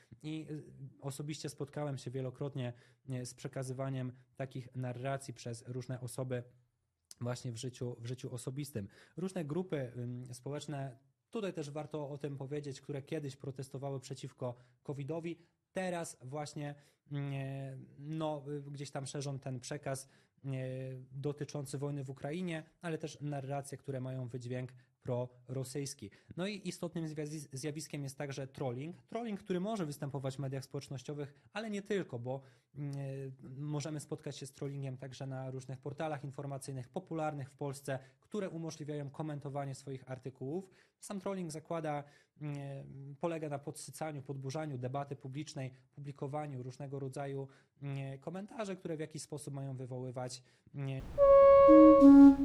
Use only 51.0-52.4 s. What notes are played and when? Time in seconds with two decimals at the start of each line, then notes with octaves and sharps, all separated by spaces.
51.20 C#5
51.68 D#4
52.01 C#4